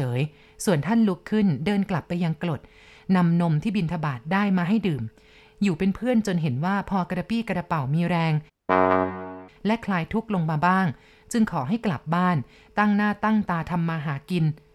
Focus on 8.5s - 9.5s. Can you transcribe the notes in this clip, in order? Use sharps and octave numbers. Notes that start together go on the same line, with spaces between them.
F#2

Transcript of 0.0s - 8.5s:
ยๆ ส่วนท่านลุกขึ้นเดินกลับไปยังกรดนำนมที่บินทบาทได้มาให้ดื่มอยู่เป็นเพื่อนจนเห็นว่าพอกระปี้กระเป๋ามีแรง